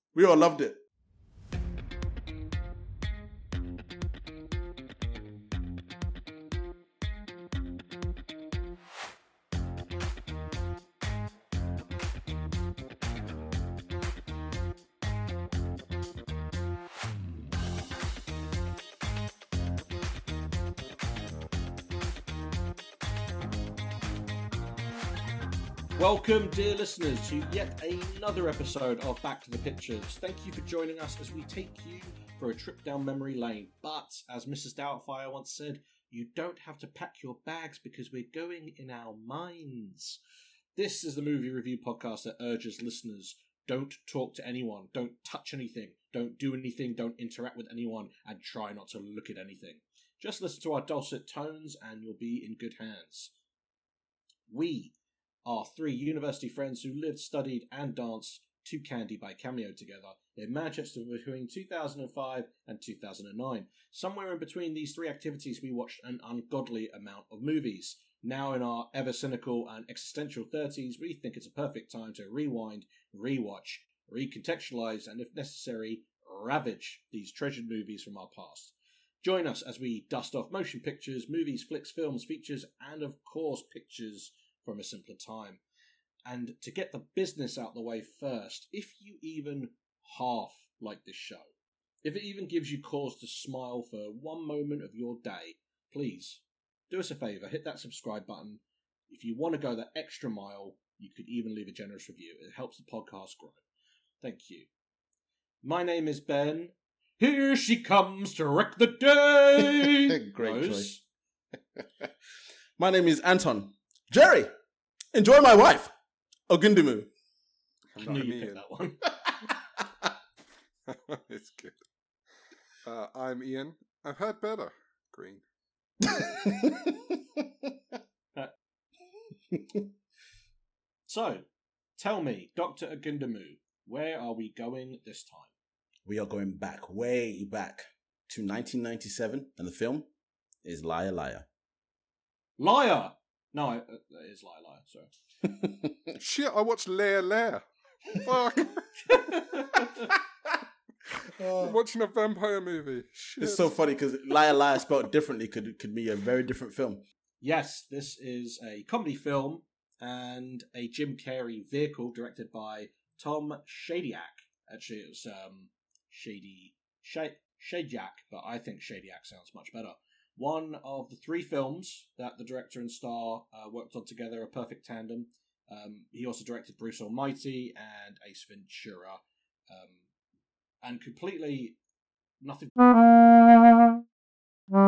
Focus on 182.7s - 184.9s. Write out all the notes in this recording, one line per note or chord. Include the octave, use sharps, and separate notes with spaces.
B3
A#3
G3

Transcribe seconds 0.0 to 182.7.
We all loved it. Welcome, dear listeners, to yet another episode of Back to the Pictures. Thank you for joining us as we take you for a trip down memory lane. But, as Mrs. Doubtfire once said, you don't have to pack your bags because we're going in our minds. This is the movie review podcast that urges listeners don't talk to anyone, don't touch anything, don't do anything, don't interact with anyone, and try not to look at anything. Just listen to our dulcet tones and you'll be in good hands. We are three university friends who lived, studied, and danced to Candy by Cameo together in Manchester between 2005 and 2009. Somewhere in between these three activities, we watched an ungodly amount of movies. Now, in our ever cynical and existential 30s, we think it's a perfect time to rewind, rewatch, recontextualize, and if necessary, ravage these treasured movies from our past. Join us as we dust off motion pictures, movies, flicks, films, features, and of course, pictures from a simpler time. And to get the business out the way first, if you even half like this show, if it even gives you cause to smile for one moment of your day, please do us a favour, hit that subscribe button. If you want to go that extra mile, you could even leave a generous review. It helps the podcast grow. Thank you. My name is Ben. Here she comes to wreck the day. Great Rose. choice. My name is Anton. Jerry, enjoy my wife, Ogundimu. I knew you picked that one. it's good. Uh, I'm Ian. I've heard better. Green. so, tell me, Dr. Ogundimu, where are we going this time? We are going back, way back to 1997, and the film is Liar Liar. Liar! No, it, it is Liar Liar, sorry. Shit, I watched Lair Lair. Fuck. I'm watching a vampire movie. Shit. It's so funny because Liar Liar spelled differently could could be a very different film. Yes, this is a comedy film and a Jim Carrey vehicle directed by Tom Shadyac. Actually, it was um, Shady Sh- Shadyac, but I think Shadyac sounds much better one of the three films that the director and star uh, worked on together, a perfect tandem. Um, he also directed Bruce Almighty and Ace Ventura, um, and completely nothing